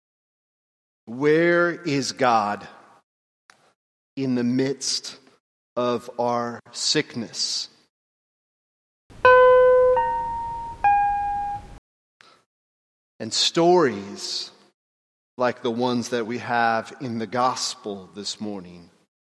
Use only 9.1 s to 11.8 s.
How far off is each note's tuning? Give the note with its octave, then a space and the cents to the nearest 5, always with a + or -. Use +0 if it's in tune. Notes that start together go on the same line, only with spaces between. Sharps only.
B4 +40
A#5 -10
G#5 -35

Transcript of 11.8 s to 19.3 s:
And stories like the ones that we have in the gospel this morning